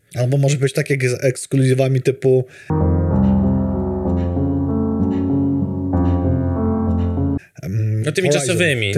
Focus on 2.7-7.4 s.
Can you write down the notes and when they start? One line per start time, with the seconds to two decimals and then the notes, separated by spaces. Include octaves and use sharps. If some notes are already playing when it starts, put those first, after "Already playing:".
Already playing: F2 D#3
2.81 F2
3.11 C2
3.43 C3
3.73 F#3
4.05 F2
4.36 C#3
4.68 A3
4.99 F#2
5.29 C#3
5.61 F#2
5.93 F2
6.24 C3
6.56 A3
6.87 F2
7.17 C#3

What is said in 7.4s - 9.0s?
Um, No tymi Horizon, czasowymi.